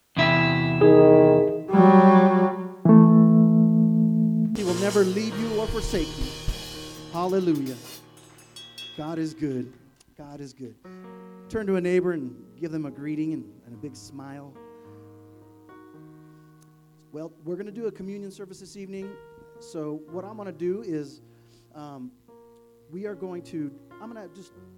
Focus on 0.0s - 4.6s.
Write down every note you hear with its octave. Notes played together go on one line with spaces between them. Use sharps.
E2 C3 E4
D#3 G#4
F#3 G3
E3 A3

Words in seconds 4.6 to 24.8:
He will never leave you or forsake you. Hallelujah. God is good. God is good. Turn to a neighbor and give them a greeting and, and a big smile. Well, we're going to do a communion service this evening. So, what I'm going to do is um, we are going to, I'm going to just